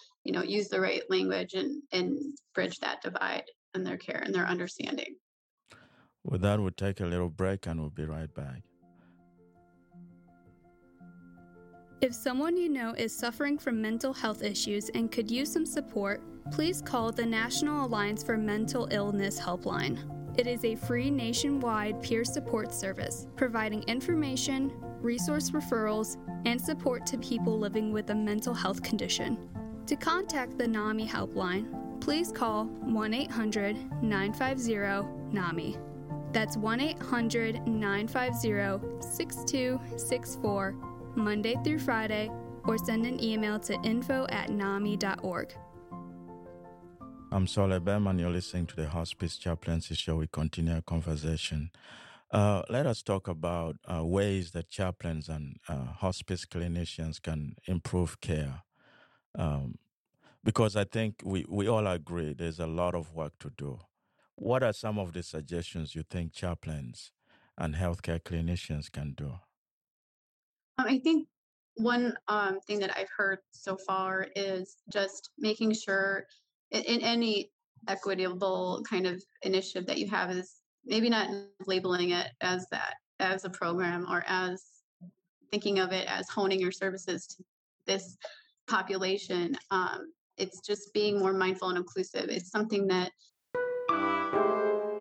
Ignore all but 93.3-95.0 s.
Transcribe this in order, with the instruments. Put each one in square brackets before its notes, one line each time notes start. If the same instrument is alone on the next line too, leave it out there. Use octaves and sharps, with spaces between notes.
[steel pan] B4
[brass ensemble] G2 E4 [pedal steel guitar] D6 F#6
[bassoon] G#3 [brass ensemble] A3 G#4 C5 [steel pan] E4 G4